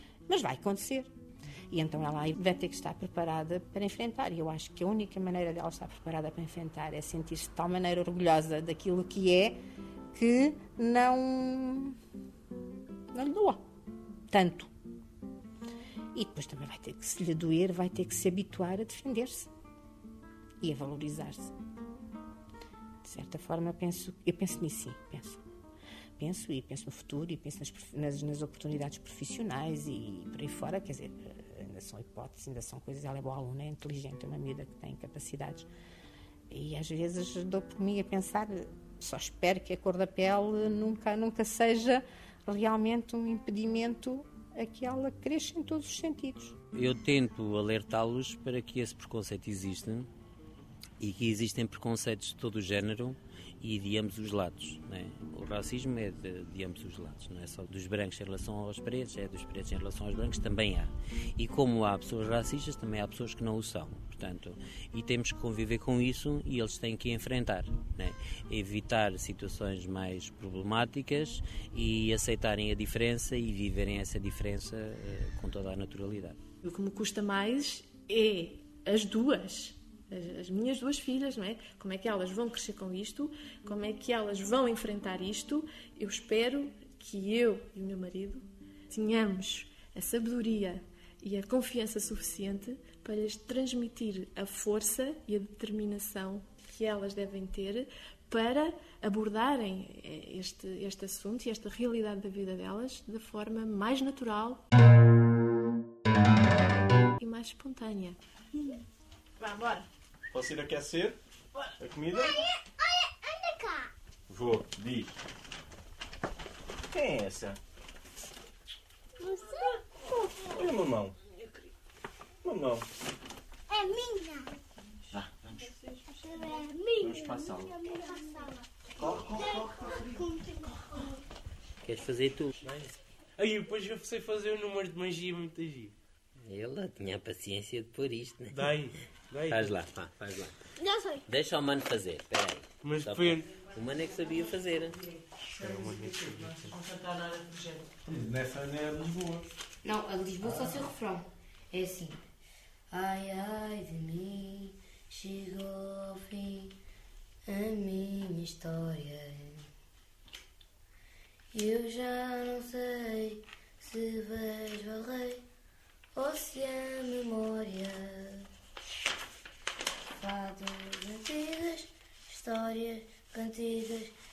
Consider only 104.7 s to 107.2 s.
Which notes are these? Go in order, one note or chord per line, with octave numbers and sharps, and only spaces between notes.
B2
A#2
A2
G#2
A2
G2
F#2
F2
F#2
G2
B2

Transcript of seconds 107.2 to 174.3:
e mais espontânea. Vá, bora! Posso ir aquecer? A comida? Olha, olha, anda cá. Vou, diz. Quem é essa? Você? Olha, mamão. Mamão. É minha. Vá, vamos. É minha. Vamos para a sala. Corre, corre, corre. Queres fazer tu? Aí depois eu sei fazer o número de magia muito agir. Ele tinha a paciência de pôr isto, né? Daí, daí. Faz lá, pá, faz lá. Já sei. Deixa o mano fazer, espera aí. Mas Só depende. para- O mano é que sabia fazer. Nessa não é Lisboa. Não, a Lisboa só seu refrão. É assim. Ai, ai de mim, chegou ao fim a minha história. Eu já não sei se vejo ao rei é memória. Fados antigas, histórias cantigas